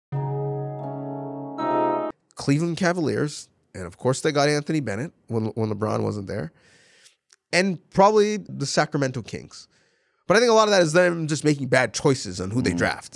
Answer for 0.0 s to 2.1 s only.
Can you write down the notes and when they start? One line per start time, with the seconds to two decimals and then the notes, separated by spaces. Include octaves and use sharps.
0.12 C#3 F#3 D#4 G#4
0.79 A3 C#4
1.58 C3 G#3 A3 D4 D#4 F4 E6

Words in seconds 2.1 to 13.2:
Cleveland Cavaliers, and of course they got Anthony Bennett when when LeBron wasn't there, and probably the Sacramento Kings. But I think a lot of that is them just making bad choices on who they mm. draft.